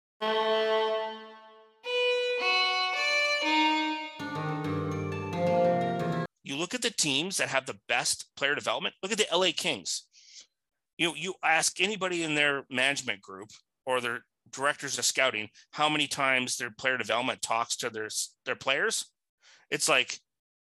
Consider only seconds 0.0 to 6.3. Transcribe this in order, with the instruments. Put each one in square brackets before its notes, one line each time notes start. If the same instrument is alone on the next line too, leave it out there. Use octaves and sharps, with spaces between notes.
[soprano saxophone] A3
[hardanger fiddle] B4
F#4
D5
D#4
[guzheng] D4
D#3
A4
G2
D5
A5
F3
A#3
C3
A#4
E2
E4